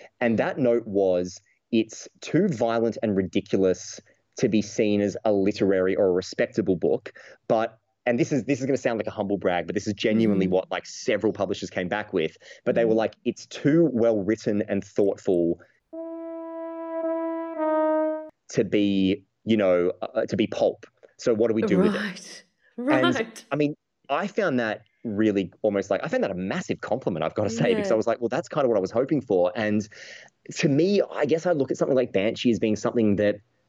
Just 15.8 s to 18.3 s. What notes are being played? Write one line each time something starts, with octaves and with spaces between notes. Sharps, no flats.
E4
E4
D#4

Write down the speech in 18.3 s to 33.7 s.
to be, you know, uh, uh, to be pulp. So what do we do right. with it? Right. And I mean, I found that really almost like I found that a massive compliment. I've got to say yeah. because I was like, well, that's kind of what I was hoping for. And to me, I guess I look at something like Banshee as being something that